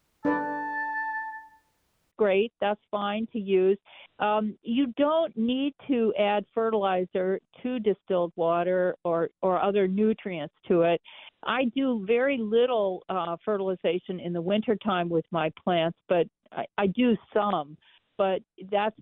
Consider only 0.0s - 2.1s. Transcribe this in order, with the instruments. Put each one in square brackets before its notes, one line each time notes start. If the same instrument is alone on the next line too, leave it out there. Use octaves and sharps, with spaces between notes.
[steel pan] D4 B4 D5 [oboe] A5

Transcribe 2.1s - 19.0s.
great. That's fine to use. Um, you don't need to add fertilizer to distilled water or, or other nutrients to it. I do very little uh, fertilization in the wintertime with my plants, but I, I do some. But that's